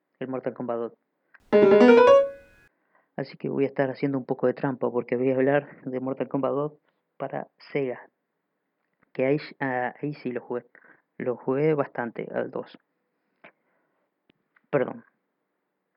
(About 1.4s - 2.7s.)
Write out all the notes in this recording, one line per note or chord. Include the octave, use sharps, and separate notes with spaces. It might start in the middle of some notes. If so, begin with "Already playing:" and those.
G#3
G3
G#3
B3
A#4
B4
C#5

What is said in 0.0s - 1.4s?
el Mortal Kombat 2.